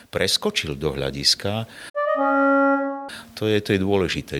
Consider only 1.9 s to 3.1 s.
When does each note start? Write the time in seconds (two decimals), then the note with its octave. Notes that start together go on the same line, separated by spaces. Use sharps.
1.96 D5
2.07 D#5
2.17 C#4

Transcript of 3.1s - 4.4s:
to je, to je dôležité.